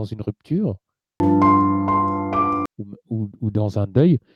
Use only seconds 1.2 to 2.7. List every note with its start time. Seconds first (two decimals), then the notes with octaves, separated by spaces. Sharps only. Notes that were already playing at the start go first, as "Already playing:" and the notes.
Already playing: G2 F3 A5
1.42 C6
1.88 C6
2.33 D6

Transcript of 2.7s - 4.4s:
ou, dans un deuil,